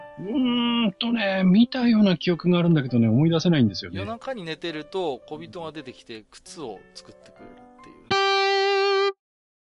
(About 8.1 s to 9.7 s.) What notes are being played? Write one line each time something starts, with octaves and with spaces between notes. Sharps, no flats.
G4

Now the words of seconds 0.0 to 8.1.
うーんとね、見たような記憶があるんだけどね、思い出せないんですよね。夜中に寝てると、小人が出てきて、靴を作ってくれるっていうね。